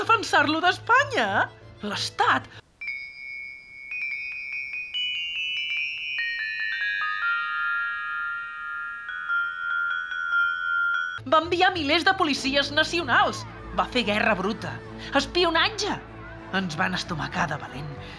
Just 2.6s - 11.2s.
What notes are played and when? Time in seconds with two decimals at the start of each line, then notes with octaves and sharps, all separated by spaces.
2.81 D7
2.87 C#7
3.91 D#7
4.02 D7
4.11 C#7
4.32 D#7
4.53 D#7
4.73 D#7
4.94 F#7
5.15 F7
5.36 E7
5.57 D7
5.70 D7
5.77 D#7
5.98 E7
6.18 A#6
6.39 A6
6.60 A6
6.72 G6
6.81 G#6
7.01 D#6
7.22 F6
9.09 F#6
9.29 F6
9.70 F#6
9.91 F#6
10.11 F#6
10.32 F6
10.94 F#6